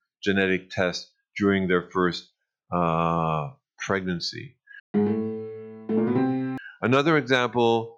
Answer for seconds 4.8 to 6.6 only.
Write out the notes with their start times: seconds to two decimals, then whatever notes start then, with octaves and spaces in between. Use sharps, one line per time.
4.94 G#2 G#3
5.06 A2 A3
5.89 A2 A3
5.97 A#2 A#3
6.07 B2 B3
6.15 C3 C4